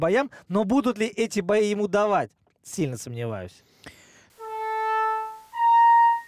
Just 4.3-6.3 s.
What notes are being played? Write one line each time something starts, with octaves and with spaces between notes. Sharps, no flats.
A4
A#5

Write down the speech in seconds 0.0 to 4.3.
боям. Но будут ли эти бои ему давать? Сильно сомневаюсь.